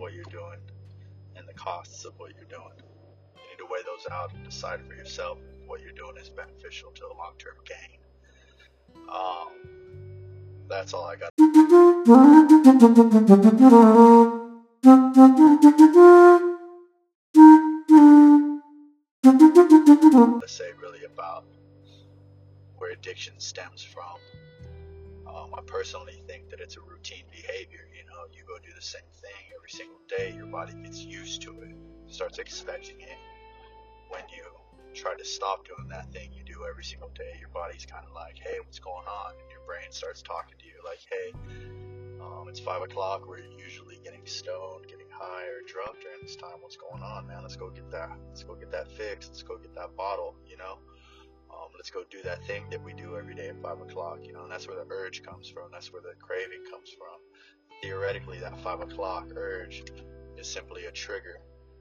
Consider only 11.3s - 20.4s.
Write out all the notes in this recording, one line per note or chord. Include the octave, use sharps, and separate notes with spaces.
D#4
D#4
F4
A#3
C4
D4
D#4
D#4
C4
A#3
A#3
A3
G3
A3
C4
A#3
A3
A#3
C4
C4
D#4
D4
D4
D#4
F4
D#4
D#4
D4
C4
D#4
F4
D#4
D4
D#4
C4
A#3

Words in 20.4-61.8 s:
to say really about where addiction stems from. Um, I personally think that it's a routine behavior. You know, you go do the same thing every single day, your body gets used to it, starts expecting it. When you try to stop doing that thing you do every single day, your body's kind of like, hey, what's going on? And your brain starts talking to you like, hey, um, it's five o'clock. We're usually getting stoned, getting high or drunk during this time. What's going on, man? Let's go get that. Let's go get that fixed. Let's go get that bottle. You know, um, let's go do that thing that we do every day at five o'clock. You know, and that's where the urge comes from. That's where the craving comes from. Theoretically, that five o'clock urge is simply a trigger.